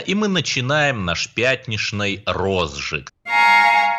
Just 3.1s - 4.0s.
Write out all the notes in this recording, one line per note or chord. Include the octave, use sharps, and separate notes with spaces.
F5 G#5 A#5 C#6